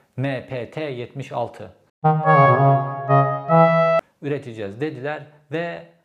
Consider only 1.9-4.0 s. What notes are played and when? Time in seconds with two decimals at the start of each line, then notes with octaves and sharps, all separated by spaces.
2.04 D#3
2.25 D#3 C#5
2.36 C#3
2.47 B2
2.58 C#3
3.08 C#3 D#5
3.51 E3 E5